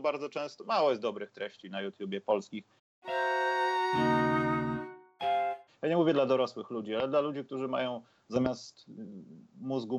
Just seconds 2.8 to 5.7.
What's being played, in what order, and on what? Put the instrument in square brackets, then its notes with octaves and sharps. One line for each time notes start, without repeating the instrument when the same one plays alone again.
[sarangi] F#4 [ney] C5 [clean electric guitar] E5 F5 [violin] A#5
[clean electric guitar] D#2 C#3 A#3 [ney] D#4
[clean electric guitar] G4 C5 G#5 [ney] F5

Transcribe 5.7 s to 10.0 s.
Ja nie mówię dla dorosłych ludzi, ale dla ludzi, którzy mają zamiast mózgu